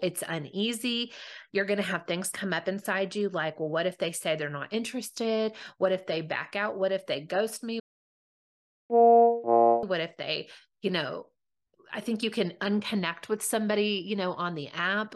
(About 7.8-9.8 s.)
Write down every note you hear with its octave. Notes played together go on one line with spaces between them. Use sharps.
A#3
A#2